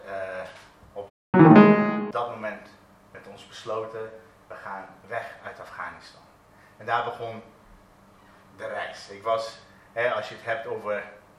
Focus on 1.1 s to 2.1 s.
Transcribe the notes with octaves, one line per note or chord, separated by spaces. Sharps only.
F#3
E3
D#3
A2
G#3